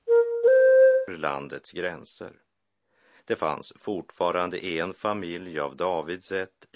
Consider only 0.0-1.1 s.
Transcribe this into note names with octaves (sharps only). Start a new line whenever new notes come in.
A#4
A#4
C5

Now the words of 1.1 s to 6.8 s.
landets gränser. Det fanns fortfarande en familj av Davids ett